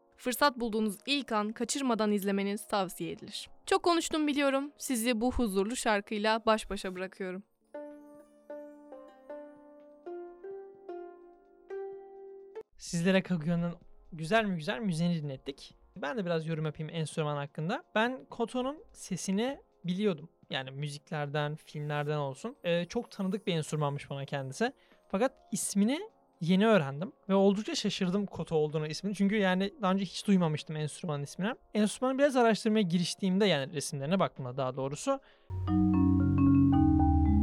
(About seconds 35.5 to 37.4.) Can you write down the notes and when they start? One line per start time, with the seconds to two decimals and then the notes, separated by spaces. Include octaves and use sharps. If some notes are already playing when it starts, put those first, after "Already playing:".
Already playing: F#2
35.67 F#3 D#4
35.94 F#2 C#4
36.20 C#3
36.38 C#4
36.47 C#3
36.55 C#4
36.73 D#2 D#4
36.99 D#2
37.25 G#3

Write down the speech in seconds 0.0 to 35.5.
Fırsat bulduğunuz ilk an kaçırmadan izlemeniz tavsiye edilir. Çok konuştum biliyorum. Sizi bu huzurlu şarkıyla baş başa bırakıyorum. Sizlere Kaguyo'nun güzel mi güzel müziğini dinlettik. Ben de biraz yorum yapayım enstrüman hakkında. Ben Koto'nun sesini biliyordum. Yani müziklerden, filmlerden olsun. Ee, çok tanıdık bir enstrümanmış bana kendisi. Fakat ismini yeni öğrendim ve oldukça şaşırdım Koto olduğunu ismini. Çünkü yani daha önce hiç duymamıştım enstrümanın ismini. Enstrümanı biraz araştırmaya giriştiğimde yani resimlerine baktığımda daha doğrusu